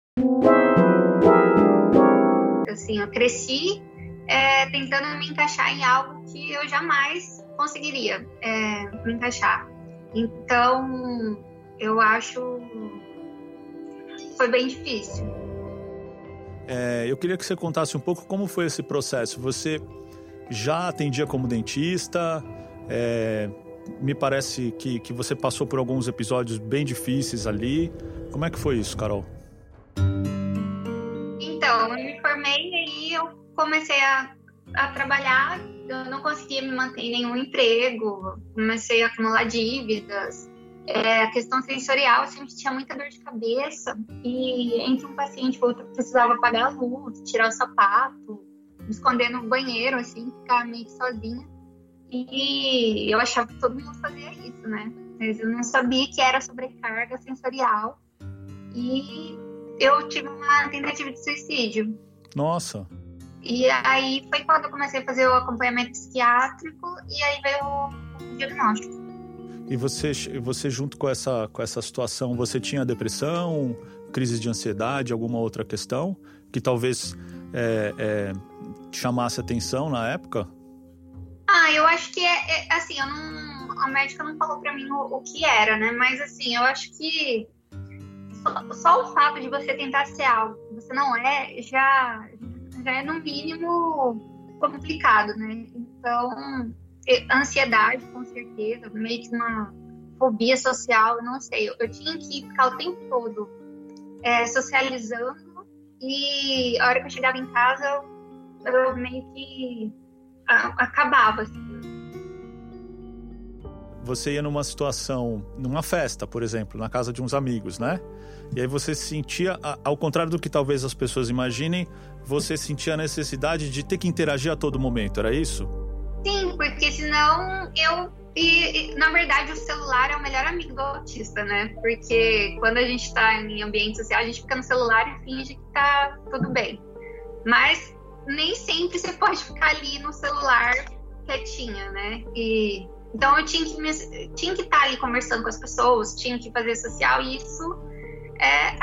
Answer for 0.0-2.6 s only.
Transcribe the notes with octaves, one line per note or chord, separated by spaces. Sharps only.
B3 C4
D#4 E4 G#4 C5 C#5 E5
F3 F#3 B4
E4 G4 G#4 A#4 E5
G#3 D4 G4
C4 E4 G4 A#4 C#5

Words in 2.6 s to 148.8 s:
Assim, eu cresci é, tentando me encaixar em algo que eu jamais conseguiria é, me encaixar. Então, eu acho foi bem difícil. É, eu queria que você contasse um pouco como foi esse processo. Você já atendia como dentista? É, me parece que, que você passou por alguns episódios bem difíceis ali. Como é que foi isso, Carol? Comecei a, a trabalhar. Eu não conseguia me manter em nenhum emprego, comecei a acumular dívidas. É, a questão sensorial, eu sempre tinha muita dor de cabeça. E entre um paciente e outro, precisava apagar a luz, tirar o sapato, me esconder no banheiro, assim, ficar meio que sozinha. E eu achava que todo mundo fazia isso, né? Mas eu não sabia que era sobrecarga sensorial. E eu tive uma tentativa de suicídio. Nossa. E aí foi quando eu comecei a fazer o acompanhamento psiquiátrico e aí veio o diagnóstico. E você, você junto com essa, com essa situação, você tinha depressão? crises de ansiedade, alguma outra questão que talvez é, é, chamasse atenção na época? Ah, eu acho que é, é assim, eu não, a médica não falou para mim o, o, que era, né? Mas assim, eu acho que só, só, o fato de você tentar ser algo que você não é já, já é no mínimo complicado, né? Então, ansiedade, com certeza, meio que uma fobia social, não sei. Eu, eu tinha que ficar o tempo todo é, socializando e a hora que eu chegava em casa, eu meio que acabava, assim. Você ia numa situação, numa festa, por exemplo, na casa de uns amigos, né? E aí você sentia, ao contrário do que talvez as pessoas imaginem, você sentia a necessidade de ter que interagir a todo momento, era isso? Sim, porque senão eu. E, e, na verdade, o celular é o melhor amigo do autista, né? Porque quando a gente está em ambiente social, a gente fica no celular e finge que tá tudo bem. Mas nem sempre você pode ficar ali no celular quietinha, né? E, então eu tinha que, me, tinha que estar ali conversando com as pessoas, tinha que fazer social, e isso é